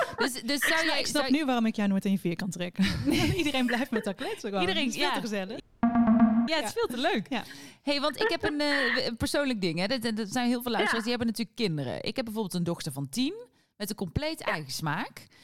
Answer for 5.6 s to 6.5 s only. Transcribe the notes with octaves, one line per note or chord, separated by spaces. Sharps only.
A#3
A#3
A3
A#3